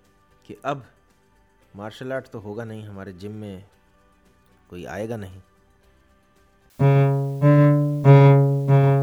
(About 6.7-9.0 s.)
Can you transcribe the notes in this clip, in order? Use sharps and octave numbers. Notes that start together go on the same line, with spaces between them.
C#3
D3
C#3
C#3